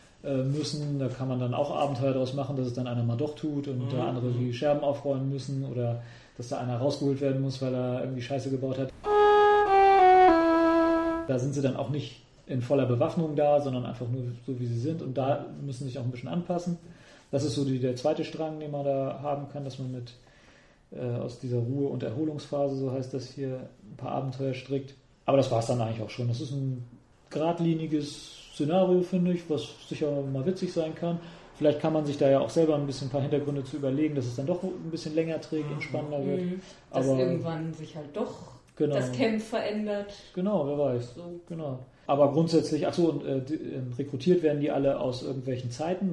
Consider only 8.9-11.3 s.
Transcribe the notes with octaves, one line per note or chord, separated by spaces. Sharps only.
G#4
G4
F#4
E4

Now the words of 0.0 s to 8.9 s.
äh, müssen. Da kann man dann auch Abenteuer daraus machen, dass es dann einer mal doch tut und Mhm. da andere die Scherben aufräumen müssen oder dass da einer rausgeholt werden muss, weil er irgendwie Scheiße gebaut hat.